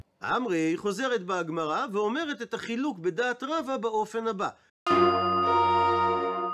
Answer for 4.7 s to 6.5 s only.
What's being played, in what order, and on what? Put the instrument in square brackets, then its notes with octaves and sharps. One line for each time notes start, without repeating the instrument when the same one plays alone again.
[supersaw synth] F#2 F4 [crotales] D#6
[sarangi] A#4